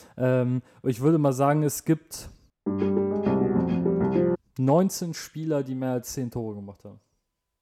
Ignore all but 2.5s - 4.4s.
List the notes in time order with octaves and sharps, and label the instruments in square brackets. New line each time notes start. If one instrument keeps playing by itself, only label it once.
[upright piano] G2
G3
G3
G#3
C2
B2
F2
F2
G3
C2
F3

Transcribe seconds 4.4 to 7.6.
19 Spieler, die mehr als 10 Tore gemacht haben.